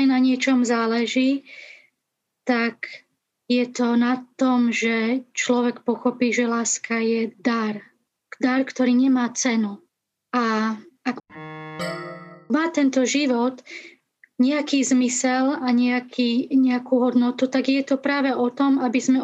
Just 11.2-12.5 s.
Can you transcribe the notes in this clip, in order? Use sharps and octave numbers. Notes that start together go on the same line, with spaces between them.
D#3
F3 D#5 E5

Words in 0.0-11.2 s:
na niečom záleží, tak je to na tom, že človek pochopí, že láska je dar. Dar, ktorý nemá cenu. A ak